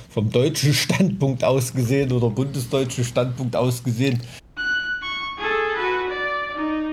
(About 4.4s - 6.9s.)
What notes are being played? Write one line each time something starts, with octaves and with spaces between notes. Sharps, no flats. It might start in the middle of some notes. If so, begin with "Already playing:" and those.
F#6
C#6
G#4 A4
F#4 B4
D5
D#4